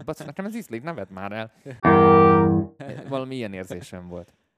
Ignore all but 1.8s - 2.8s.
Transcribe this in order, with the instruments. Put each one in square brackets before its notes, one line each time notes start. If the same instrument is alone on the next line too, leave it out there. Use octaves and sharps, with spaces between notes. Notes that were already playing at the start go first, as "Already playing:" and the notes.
[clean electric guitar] E2 G2 [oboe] G4 [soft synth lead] A#4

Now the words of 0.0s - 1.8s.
Basz, nekem ez ízlik, ne vedd már el.